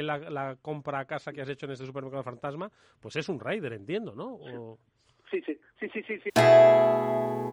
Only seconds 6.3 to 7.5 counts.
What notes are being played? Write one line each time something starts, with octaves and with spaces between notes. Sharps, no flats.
B2 A3 E4 G#4